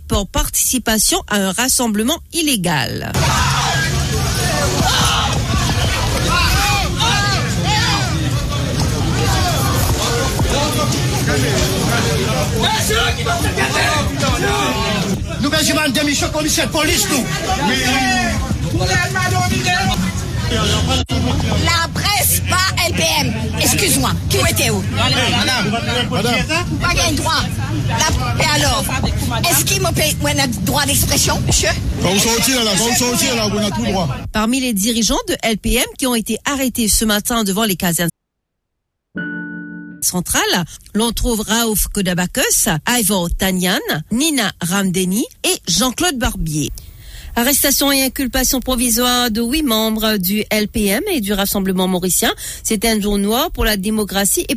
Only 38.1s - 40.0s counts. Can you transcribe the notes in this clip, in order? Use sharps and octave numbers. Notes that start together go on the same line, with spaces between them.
D2 F3 A3 D4 F#6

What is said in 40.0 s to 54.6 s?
centrales, l'on trouve Raouf Kodabakos, Ivor Tanyan, Nina Ramdeni et Jean-Claude Barbier. Arrestation et inculpation provisoire de huit membres du LPM et du Rassemblement mauricien. C'est un jour noir pour la démocratie et